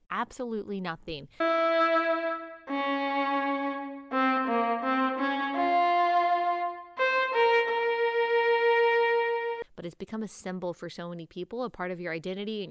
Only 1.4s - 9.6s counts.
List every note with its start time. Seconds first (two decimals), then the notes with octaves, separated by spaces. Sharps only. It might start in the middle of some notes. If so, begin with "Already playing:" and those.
Already playing: E4
2.69 C#4
4.12 C4
4.47 A#3
4.83 C4
5.18 C#4
5.55 F4
6.98 C5
7.33 A#4
7.69 A#4